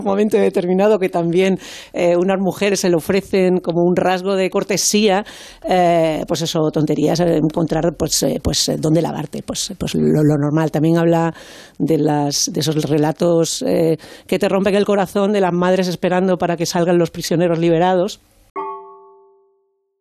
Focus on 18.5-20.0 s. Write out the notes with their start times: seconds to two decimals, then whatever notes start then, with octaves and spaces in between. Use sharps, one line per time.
18.56 G4 F5 A5 C#6 D6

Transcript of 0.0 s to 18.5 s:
un momento determinado, que también eh, unas mujeres se le ofrecen como un rasgo de cortesía. eh, pues eso, tonterías, encontrar pues, pues dónde lavarte, pues, pues lo, normal. También habla de, las, de esos relatos que te rompen el corazón de las madres esperando para que salgan los prisioneros liberados.